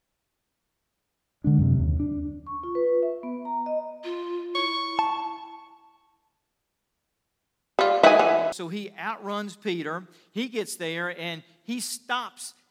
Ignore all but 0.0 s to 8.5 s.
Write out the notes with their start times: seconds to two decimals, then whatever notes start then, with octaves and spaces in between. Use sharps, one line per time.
1.44 D3 G#3 D4
1.58 F#2 C3
1.79 D#2
2.00 D4
2.47 C#6
2.63 F4
2.75 B4
3.03 E5
3.23 B3
3.45 A#5
3.66 D#5
4.04 F4
4.55 E4 C#6
4.99 A5
7.79 G3 F4
8.03 D#3 G#3 F#4 E5 G#5
8.19 E3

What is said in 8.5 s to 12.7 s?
So he outruns Peter. He gets there and he stops